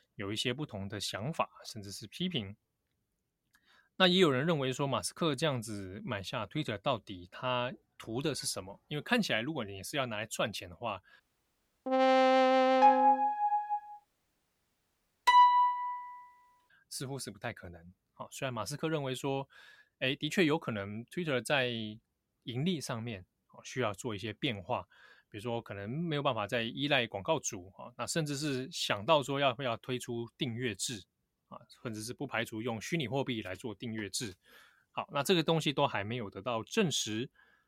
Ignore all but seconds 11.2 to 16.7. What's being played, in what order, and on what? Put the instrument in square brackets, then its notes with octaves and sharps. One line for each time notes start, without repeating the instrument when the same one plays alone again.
[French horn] C4
[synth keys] G#5
[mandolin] B5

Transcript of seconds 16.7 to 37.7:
似乎是不太可能。好，虽然马斯克认为说，诶，的确有可能，Twitter 在 盈利上面需要做一些变化，比如说可能没有办法再依赖广告主啊，那甚至是想到说要不要推出订阅制啊，或者是不排除用虚拟货币来做订阅制。好，那这个东西都还没有得到证实。